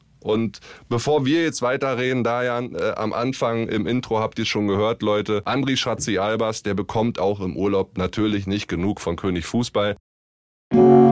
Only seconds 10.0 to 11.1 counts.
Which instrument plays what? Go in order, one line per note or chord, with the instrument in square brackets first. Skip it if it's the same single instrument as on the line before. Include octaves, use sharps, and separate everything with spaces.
[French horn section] C#3 F#4 [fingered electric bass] A#3